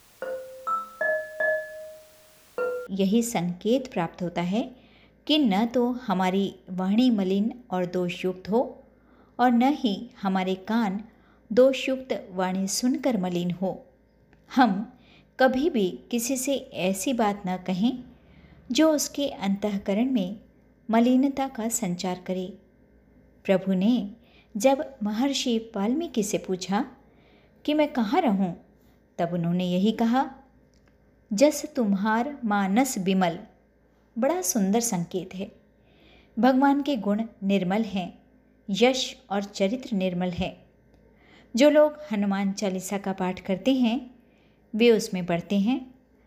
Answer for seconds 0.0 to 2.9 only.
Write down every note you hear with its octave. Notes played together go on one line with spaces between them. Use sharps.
C5
E6
D#5
D#5
B4